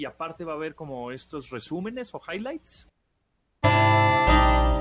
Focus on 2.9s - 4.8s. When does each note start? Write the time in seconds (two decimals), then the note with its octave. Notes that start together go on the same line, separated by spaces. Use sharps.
3.64 G#2 C3 D4 E4
4.27 A#1 G3 D#4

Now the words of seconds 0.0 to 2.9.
aparte va a haber como estos resúmenes o highlights.